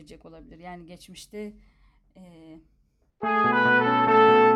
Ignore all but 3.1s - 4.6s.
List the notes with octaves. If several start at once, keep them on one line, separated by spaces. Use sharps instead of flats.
A3 G#4
B2
B4
B2
A4
C#4
A3 A4
B2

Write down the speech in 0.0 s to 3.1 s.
edecek olabilir. Yani geçmişte e,